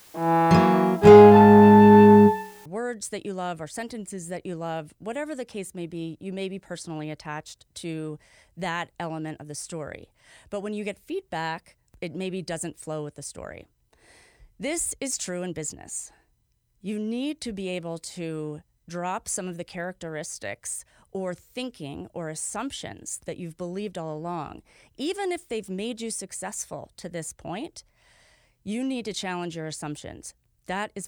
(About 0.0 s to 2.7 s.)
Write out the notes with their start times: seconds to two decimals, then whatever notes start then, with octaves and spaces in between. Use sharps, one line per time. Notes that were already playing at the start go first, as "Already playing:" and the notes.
0.19 E3
0.51 F#3 A#3
1.03 G#2 G#3 G#4 F5
1.36 A5